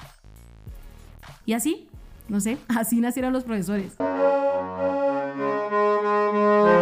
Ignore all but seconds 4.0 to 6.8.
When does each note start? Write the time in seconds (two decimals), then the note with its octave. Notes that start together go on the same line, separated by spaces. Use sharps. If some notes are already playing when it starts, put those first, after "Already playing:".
Already playing: F#2
4.13 C#4
4.44 F#2
4.75 C#4
5.06 C#3
5.37 G#3
5.68 G#3
6.00 G#3
6.31 G#3
6.62 F3